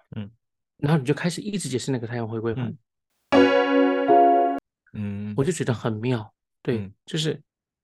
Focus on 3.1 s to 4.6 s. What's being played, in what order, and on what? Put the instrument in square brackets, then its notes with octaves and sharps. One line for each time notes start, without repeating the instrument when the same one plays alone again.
[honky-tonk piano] C#4 F#4 B4
[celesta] F4 G#4 F5